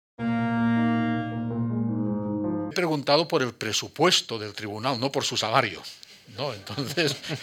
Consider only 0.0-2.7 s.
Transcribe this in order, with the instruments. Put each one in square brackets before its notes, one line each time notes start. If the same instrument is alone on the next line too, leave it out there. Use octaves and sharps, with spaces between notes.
[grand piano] A#2 [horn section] A#3
[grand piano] A#2
A#2
D#4
A#2
A#2
A#2
A#2
G#3
G#2
G#2
G#2
F3